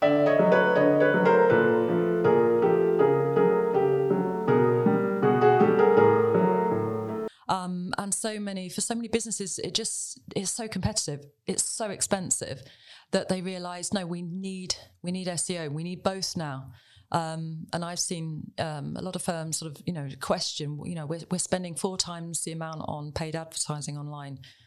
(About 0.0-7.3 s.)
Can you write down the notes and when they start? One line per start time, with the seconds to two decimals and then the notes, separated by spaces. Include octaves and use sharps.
0.02 D3 D5 E5
0.26 C#5 D#5
0.38 F#3 A3
0.52 B4 C#5
0.75 D3 C#5 D#5
1.00 B4 C#5
1.14 F#3 A3
1.25 A#4 C5
1.50 A#2 A4 B4
1.88 F3 A3
2.24 A#2 G#4 A#4
2.62 F3 A3 G4 A4
2.99 C#3 G#4 A#4
3.36 F#3 A3 G#4 A#4
3.73 C#3 G4 A4
4.10 F#3 A3
4.48 B2 G#4 A#4
4.86 G3
5.22 B2 F#4 G#4
5.41 F#4 G#4
5.59 G3 G4 A4
5.78 G#4 A#4
5.96 A2 G#4 A#4
6.34 F#3 A3
6.71 A2
7.09 A3